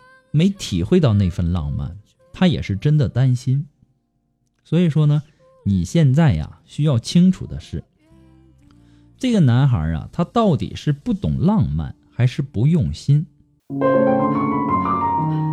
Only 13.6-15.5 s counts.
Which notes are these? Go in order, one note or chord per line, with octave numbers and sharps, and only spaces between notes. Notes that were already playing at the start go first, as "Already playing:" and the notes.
C#3
C5
A3 C#5
G5
D3 C6
C#6
A#3
B5
F#2 C6
D6
F#3
A#5
D#3